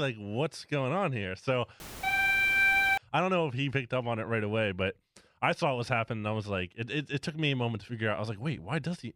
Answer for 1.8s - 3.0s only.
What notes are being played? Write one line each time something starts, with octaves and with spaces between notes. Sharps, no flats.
G5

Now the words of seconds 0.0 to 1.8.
Like what's going on here? So